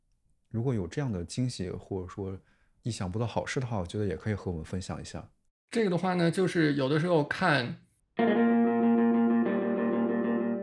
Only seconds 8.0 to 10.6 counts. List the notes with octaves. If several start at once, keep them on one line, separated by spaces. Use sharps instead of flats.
A#2 A#3
G#3
A#2 A#3
A#2
A#2
A#2
A#2
A#2
A#2
A#2 G3
A#2
A#2
A#2
A#2
A#2
A#2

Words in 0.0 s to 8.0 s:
如果有这样的惊喜，或者说意想不到好事的话，我觉得也可以和我们分享一下。这个的话呢，就是有的时候看